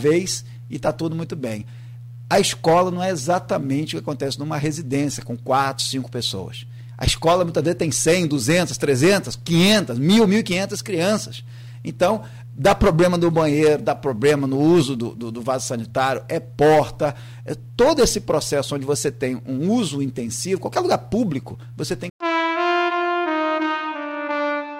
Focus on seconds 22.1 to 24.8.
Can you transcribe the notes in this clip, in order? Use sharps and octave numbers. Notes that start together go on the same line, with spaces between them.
E4
F4
F4
D#4
D#4
D4
D4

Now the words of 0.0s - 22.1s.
vez e está tudo muito bem. A escola não é exatamente o que acontece numa residência com quatro, cinco pessoas. A escola muitas vezes tem 100, 200, 300, 500, 1.000, 1.500 crianças. Então, dá problema no banheiro, dá problema no uso do, do, do, vaso sanitário, é porta. É todo esse processo onde você tem um uso intensivo, qualquer lugar público, você tem